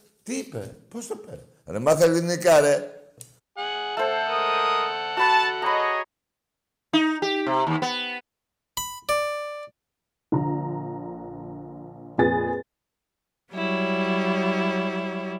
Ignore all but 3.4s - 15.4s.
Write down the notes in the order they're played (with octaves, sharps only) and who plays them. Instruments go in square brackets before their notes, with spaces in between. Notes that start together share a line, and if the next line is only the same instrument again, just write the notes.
[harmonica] G#4 F#5
[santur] A3 C5 [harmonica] A4 F#5
[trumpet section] G#3 A#4 D#6
[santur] F#4 B5 [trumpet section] A5
[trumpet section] G#4 C#5 D#5 [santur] A#5 B5
[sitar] D#4
G4
C3
D#2
B3
[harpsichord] B5
D5
[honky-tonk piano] A#1 D3 A#5
F2 A#2 G#4 B4 G#5 A6
[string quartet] F#3 G3 E4 C#5